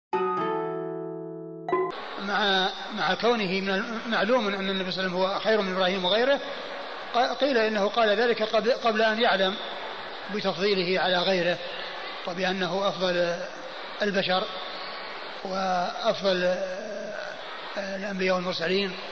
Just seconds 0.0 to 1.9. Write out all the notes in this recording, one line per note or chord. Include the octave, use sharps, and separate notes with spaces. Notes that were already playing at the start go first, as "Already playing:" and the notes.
F#3 F#4 A5 D#6
E3 A4
F#4 F5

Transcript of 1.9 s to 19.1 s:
مع مع كونه من معلوم أن النبي صلى الله عليه وسلم هو خير من إبراهيم وغيره قيل إنه قال ذلك قبل, قبل أن يعلم بتفضيله على غيره. وبانه أفضل البشر وأفضل آه، الأنبياء والمرسلين.